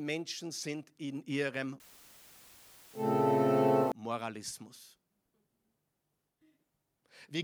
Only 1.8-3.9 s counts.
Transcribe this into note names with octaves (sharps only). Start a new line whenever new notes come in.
A#2 C#3 A3 C4 A4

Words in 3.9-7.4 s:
Moralismus. Wie